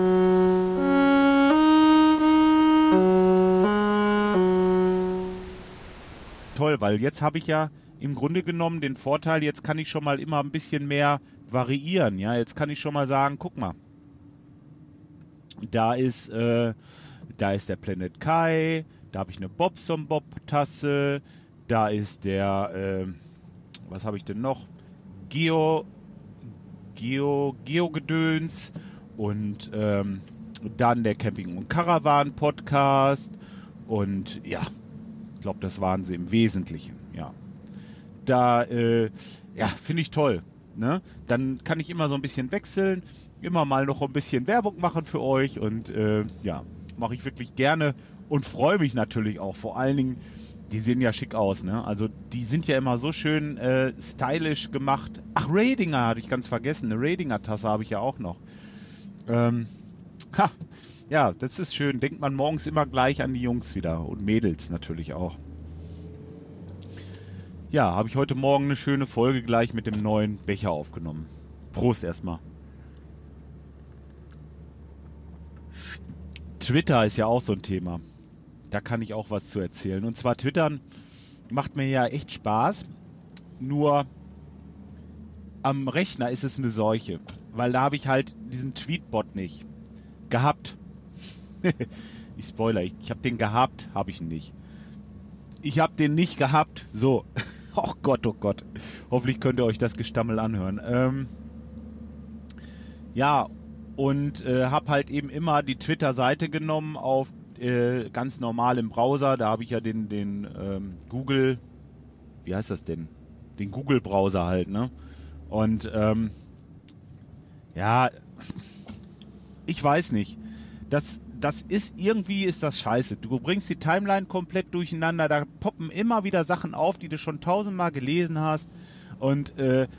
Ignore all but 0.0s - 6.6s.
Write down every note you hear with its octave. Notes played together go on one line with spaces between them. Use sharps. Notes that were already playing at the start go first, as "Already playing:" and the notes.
Already playing: F#3
C#4
D#4
D#4
F#3
G#3
F#3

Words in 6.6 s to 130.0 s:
toll, weil jetzt habe ich ja im Grunde genommen den Vorteil, jetzt kann ich schon mal immer ein bisschen mehr variieren. Ja, jetzt kann ich schon mal sagen, guck mal, da ist äh, da ist der Planet Kai, da habe ich eine Bobson Bob Tasse, da ist der, äh, was habe ich denn noch? Geo, Geo, Geo-Gedöns und ähm, dann der Camping- und Caravan-Podcast und ja, ich glaube, das waren sie im Wesentlichen, ja. Da, äh, ja, finde ich toll. Ne? Dann kann ich immer so ein bisschen wechseln, immer mal noch ein bisschen Werbung machen für euch und äh, ja, mache ich wirklich gerne und freue mich natürlich auch. Vor allen Dingen, die sehen ja schick aus, ne? Also die sind ja immer so schön äh, stylisch gemacht. Ach, Radinger hatte ich ganz vergessen. Eine Radinger-Tasse habe ich ja auch noch. Ähm, ha, ja, das ist schön. Denkt man morgens immer gleich an die Jungs wieder und Mädels natürlich auch. Ja, habe ich heute Morgen eine schöne Folge gleich mit dem neuen Becher aufgenommen. Prost erstmal. Twitter ist ja auch so ein Thema. Da kann ich auch was zu erzählen. Und zwar Twittern macht mir ja echt Spaß. Nur am Rechner ist es eine Seuche. Weil da habe ich halt diesen Tweetbot nicht gehabt. ich spoiler, ich, ich habe den gehabt, habe ich ihn nicht. Ich habe den nicht gehabt. So. oh Gott, oh Gott. Hoffentlich könnt ihr euch das Gestammel anhören. Ähm, ja, und äh, habe halt eben immer die Twitter-Seite genommen auf äh, ganz normal im Browser. Da habe ich ja den, den ähm, Google, wie heißt das denn? Den Google-Browser halt, ne? Und ähm, ja, ich weiß nicht. Das, das ist irgendwie ist das scheiße. Du bringst die Timeline komplett durcheinander. Da poppen immer wieder Sachen auf, die du schon tausendmal gelesen hast. Und äh,